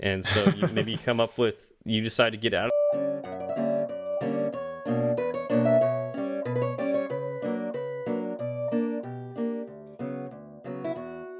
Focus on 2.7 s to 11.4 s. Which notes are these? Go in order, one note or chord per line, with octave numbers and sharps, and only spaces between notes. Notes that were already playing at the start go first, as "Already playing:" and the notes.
Already playing: D5
D3 G3 C#4
F#2 F#5
E5
D5
E5
D3 G3 A#3 C#4
F#2 D5
D3 G3 A#3 C#4
E2 C#5
B2 A#3 D4
E2 B4
C#5
B2 A#3 D4 C#5
E5
B2 C#5
G3 C#4
B2 B4
B4
C#5
G3 C#4 D5
C#5
C#3 B4
F#3 A#3 D4
C#3 B4
F#3 A#3 D4
B2 D5
A#3 D4
B2 G4
A#3 D4
D2
C#3 F#3 B3
D2
C#3 F#3 B3
E4
E2 F#4